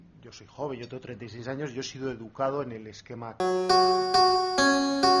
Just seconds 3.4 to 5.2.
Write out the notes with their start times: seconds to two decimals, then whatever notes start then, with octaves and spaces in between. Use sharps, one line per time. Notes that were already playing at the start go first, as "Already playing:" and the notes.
Already playing: F#3
3.70 F#4
4.14 F#4
4.58 C#4
5.03 F#4